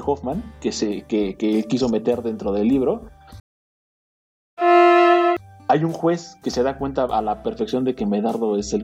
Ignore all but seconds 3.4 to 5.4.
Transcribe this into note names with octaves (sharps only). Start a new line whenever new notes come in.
F4 E5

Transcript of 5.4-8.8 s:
Hay un juez que se da cuenta a la perfección de que Medardo es el